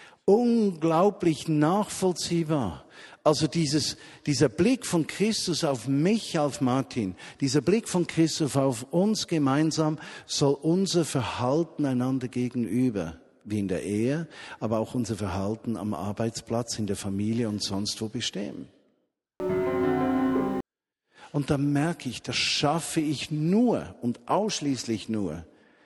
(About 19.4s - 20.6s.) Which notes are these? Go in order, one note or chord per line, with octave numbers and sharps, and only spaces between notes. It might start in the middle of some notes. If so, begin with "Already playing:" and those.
Already playing: F#3 D4
F#2
C4
D3
C4
C4
G3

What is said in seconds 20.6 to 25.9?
Und da merke ich, das schaffe ich nur und ausschließlich nur,